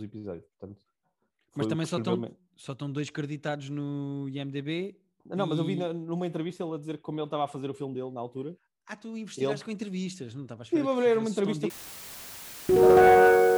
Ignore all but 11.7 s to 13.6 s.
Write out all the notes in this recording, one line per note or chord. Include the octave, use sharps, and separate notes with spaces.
F#4
A#4
D#5
C#5
F#5